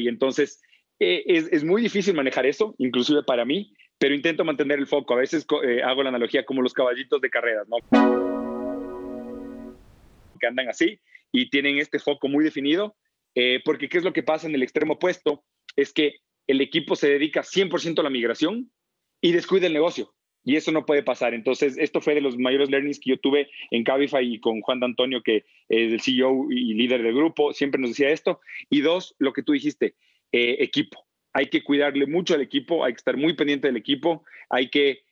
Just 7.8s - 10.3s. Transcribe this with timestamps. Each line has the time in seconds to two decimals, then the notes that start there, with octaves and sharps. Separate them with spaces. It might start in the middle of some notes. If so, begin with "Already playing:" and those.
7.92 A#3 C#4 F#4 B4 D#5